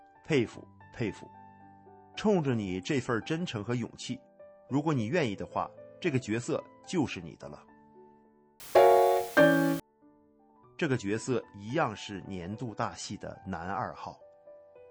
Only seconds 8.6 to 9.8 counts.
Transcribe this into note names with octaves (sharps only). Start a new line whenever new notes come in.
F#4 A#4 C#5 E5 F5 G#5
E3 C#4 D5 G6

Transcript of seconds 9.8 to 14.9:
这个角色一样是年度大戏的男二号。”